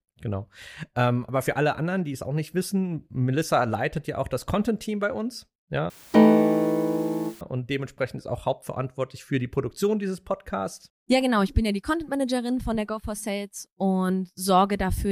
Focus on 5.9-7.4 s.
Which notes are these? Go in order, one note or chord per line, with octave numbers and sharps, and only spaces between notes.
E3 A3 D#4 G4 B4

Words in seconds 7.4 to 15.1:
und dementsprechend ist auch hauptverantwortlich für die Produktion dieses Podcasts. Ja, genau. Ich bin ja die Content Managerin von der Go for Sales und sorge dafür